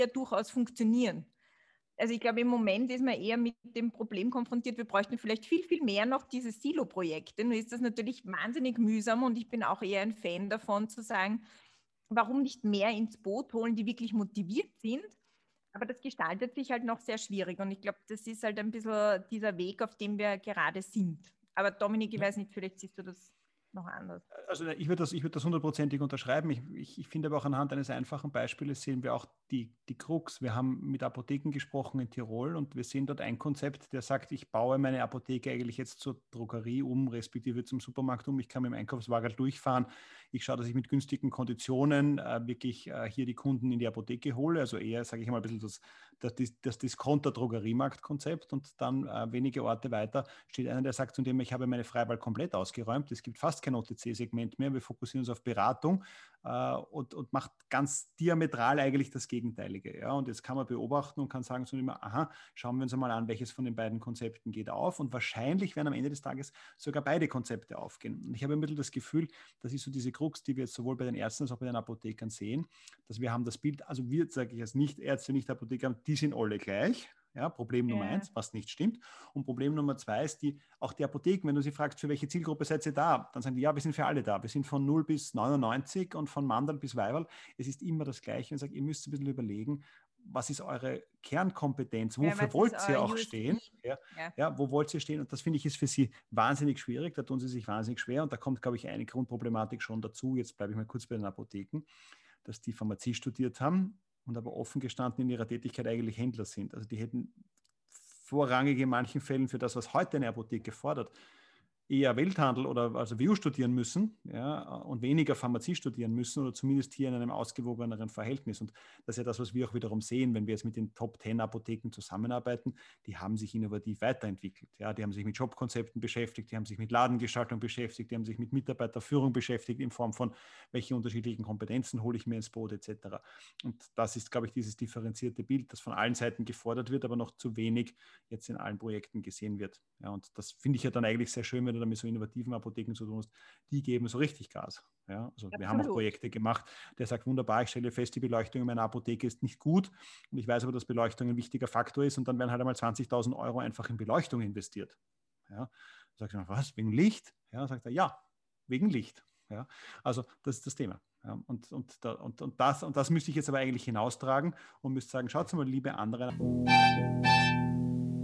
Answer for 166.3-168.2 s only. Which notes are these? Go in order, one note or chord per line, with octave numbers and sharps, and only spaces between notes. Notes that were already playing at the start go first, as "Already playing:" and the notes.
Already playing: E1
E2 B2
E1 G5 A5
E2 B2
E1 G5 A5